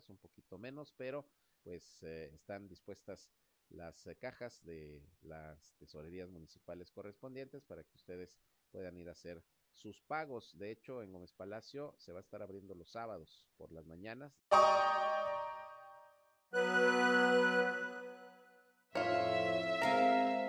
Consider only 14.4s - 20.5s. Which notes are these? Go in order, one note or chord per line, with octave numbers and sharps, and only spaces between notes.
D5 D#5 G5 A#5 C#6 D#6
F#3 B3 B4 F#6
F2 A2 F4 C#5 E5
G#3 C4 A#4 F5 G#5 A#5